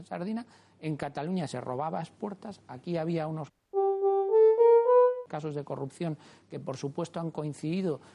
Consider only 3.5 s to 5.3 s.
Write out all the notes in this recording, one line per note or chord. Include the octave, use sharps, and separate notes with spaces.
G4
G4
A4
A#4
B4